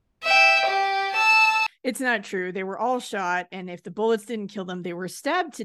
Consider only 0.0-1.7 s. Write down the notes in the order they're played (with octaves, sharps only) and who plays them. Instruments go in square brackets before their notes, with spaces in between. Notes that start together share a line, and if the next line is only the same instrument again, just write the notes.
[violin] E5 G5
G4
A5 E6